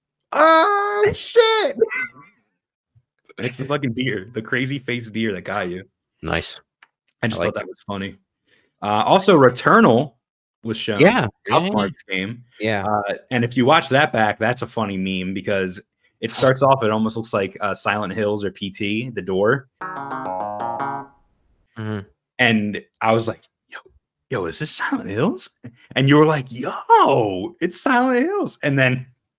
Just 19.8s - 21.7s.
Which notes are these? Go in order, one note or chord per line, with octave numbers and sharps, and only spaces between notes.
D#3 F#3
A#2 C#3
C3 D#3
F#2
G#2
F#2 A#2
A#2 C#3